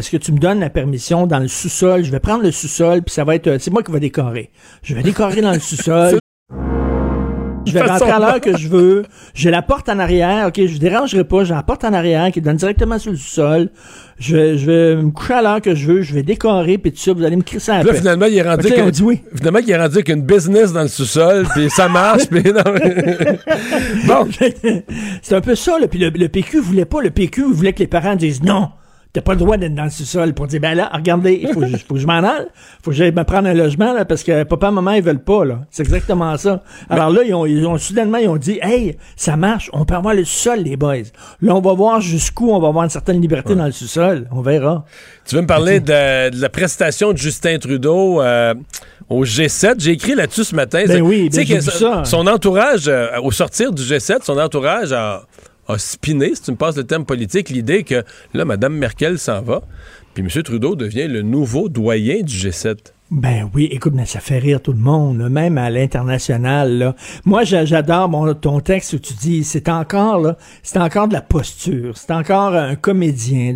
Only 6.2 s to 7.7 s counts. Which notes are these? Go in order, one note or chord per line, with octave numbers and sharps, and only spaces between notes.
C2 D#3 F3 G#3 A#3